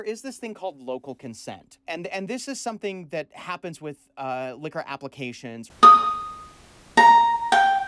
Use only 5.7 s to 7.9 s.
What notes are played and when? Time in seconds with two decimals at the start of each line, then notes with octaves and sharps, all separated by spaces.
5.83 D#6
6.97 A#5
7.52 G5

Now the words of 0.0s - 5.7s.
is this thing called local consent, and and this is something that happens with uh, liquor applications